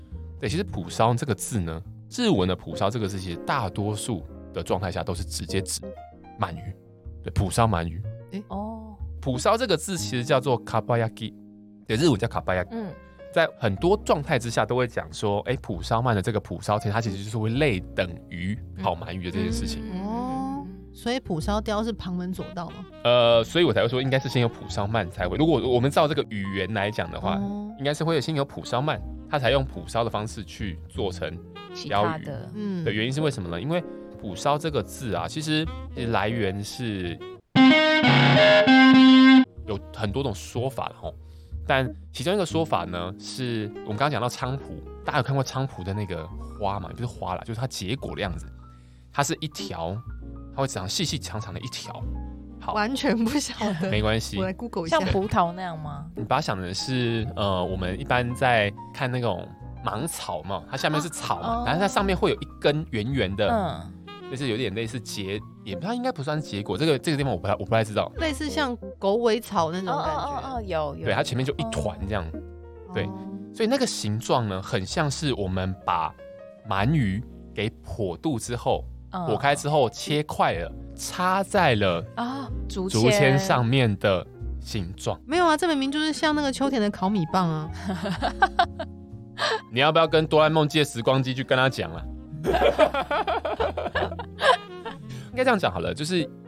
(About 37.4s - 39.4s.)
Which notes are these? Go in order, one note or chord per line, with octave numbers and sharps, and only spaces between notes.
C4
D#4
C#3 B3
A4 D#5
C4
C4